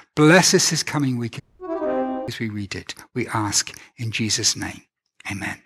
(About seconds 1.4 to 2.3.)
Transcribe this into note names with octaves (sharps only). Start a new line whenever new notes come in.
F#4
E4
G4
D#4
C4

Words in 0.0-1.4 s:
Bless us this coming week